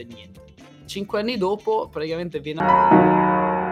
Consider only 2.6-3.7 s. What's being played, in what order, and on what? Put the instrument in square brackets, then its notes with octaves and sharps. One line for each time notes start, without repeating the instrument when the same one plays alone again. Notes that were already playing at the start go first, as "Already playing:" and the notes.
Already playing: [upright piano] D#2 D#3 F#3 A#5
B5
D#2 D#3 F#3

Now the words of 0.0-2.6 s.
niente. Cinque anni dopo, praticamente viene